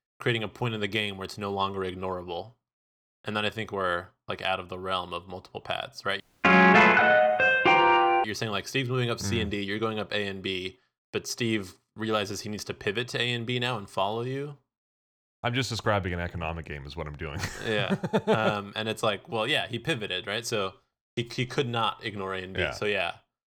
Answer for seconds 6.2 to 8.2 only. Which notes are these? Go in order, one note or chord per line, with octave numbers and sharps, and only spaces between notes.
F#3 G#3 C#4 F4
A3 F4 G#4 A4 B4
D#5 F#5 F#6
C5
F4 G4 B4 G5 A#5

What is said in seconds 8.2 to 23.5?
You're saying like Steve's moving up C and D, mm. you're going up A and B, but Steve realizes he needs to pivot to A and B now and follow you. I'm just describing an economic game, is what I'm doing. yeah, um, and it's like, well, yeah, he pivoted, right? So he he could not ignore A and B. Yeah. So yeah,